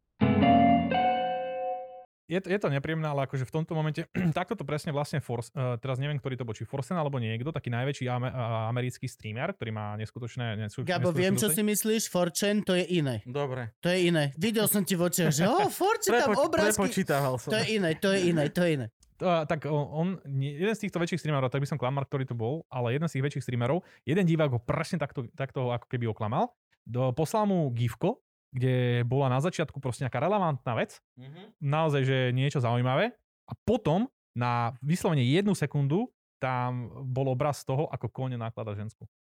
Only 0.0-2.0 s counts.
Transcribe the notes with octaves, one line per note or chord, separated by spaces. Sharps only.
G2 C3 G#3 A3 B3
F2 A#3 C#4 C#5 D5 F5
C5 F#5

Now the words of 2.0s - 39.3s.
Je, to- je to nepríjemné, ale akože v tomto momente, takto to presne vlastne Force, uh, teraz neviem, ktorý to bol, či Forsen alebo niekto, taký najväčší ame, uh, americký streamer, ktorý má neskutočné... neskutočné Gabo, viem, čo si myslíš, Fortune, to je iné. Dobre. To je iné. Videl som ti v očiach, že oh, Fortune, tam Prepo- obrázky. prepočítaval som. To je iné, to je iné, to je iné. Uh, tak on, jeden z týchto väčších streamerov, tak by som klamal, ktorý to bol, ale jeden z tých väčších streamerov, jeden divák ho presne takto, takto ako keby oklamal, do, poslal mu gifko, kde bola na začiatku proste nejaká relevantná vec, Mhm. naozaj, že niečo zaujímavé a potom na vyslovene jednu sekundu tam bol obraz toho, ako kone naklada žensku